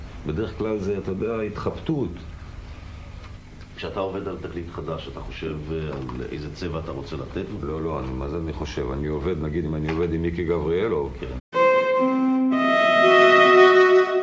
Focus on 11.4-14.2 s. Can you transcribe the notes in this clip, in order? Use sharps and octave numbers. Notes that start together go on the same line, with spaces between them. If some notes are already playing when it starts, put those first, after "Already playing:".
C5
C4
D#5 E5
F#4